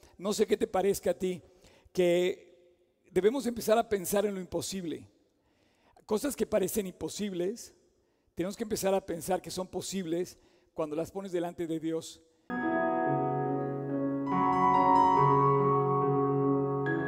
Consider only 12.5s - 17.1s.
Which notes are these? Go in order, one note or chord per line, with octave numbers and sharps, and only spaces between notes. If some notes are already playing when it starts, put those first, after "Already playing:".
Already playing: F#3 B3 D#6 G#6
E4
C#3
C#4
C#4
B5
F#3 C#6
B5
C#4 A#5
B5
C#3 C#6
F#3
C#3
C#4
E3 G#6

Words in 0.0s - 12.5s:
no sé qué te parezca a ti, que debemos empezar a pensar en lo imposible. Cosas que parecen imposibles, tenemos que empezar a pensar que son posibles cuando las pones delante de Dios,